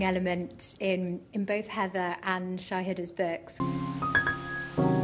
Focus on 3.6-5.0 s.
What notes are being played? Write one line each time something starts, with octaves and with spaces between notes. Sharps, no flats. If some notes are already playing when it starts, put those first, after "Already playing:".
Already playing: C#3 F3 C4 C6
D#6
G#6
G#6
C3 D#3 F#3 C#4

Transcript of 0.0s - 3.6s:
element in, in both Heather and Shahidha's books,